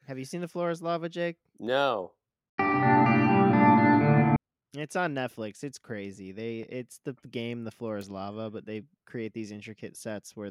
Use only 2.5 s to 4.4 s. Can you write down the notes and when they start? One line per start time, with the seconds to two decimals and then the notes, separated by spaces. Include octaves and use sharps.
2.59 G2 G4
2.74 C3
2.83 A#2 D4
2.96 A2
3.06 G2 G4
3.30 G3
3.48 A#2
3.53 A2 D4
3.78 D4
3.85 A2
4.01 D3
4.17 A#2